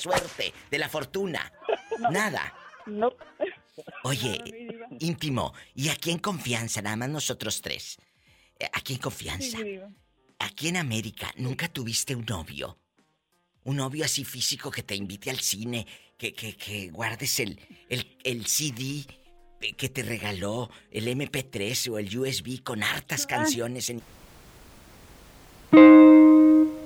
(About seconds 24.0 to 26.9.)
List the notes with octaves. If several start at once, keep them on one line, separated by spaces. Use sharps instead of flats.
D#4 C5